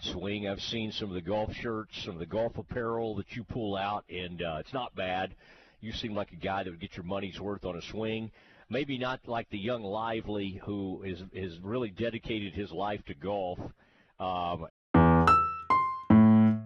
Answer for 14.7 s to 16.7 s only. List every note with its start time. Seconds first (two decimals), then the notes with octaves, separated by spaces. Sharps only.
14.94 E2
15.27 E6
15.70 C6
16.10 A2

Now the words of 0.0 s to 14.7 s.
swing. I've seen some of the golf shirts, some of the golf apparel that you pull out, and uh, it's not bad. You seem like a guy that would get your money's worth on a swing. Maybe not like the young Lively who is is really dedicated his life to golf. Um,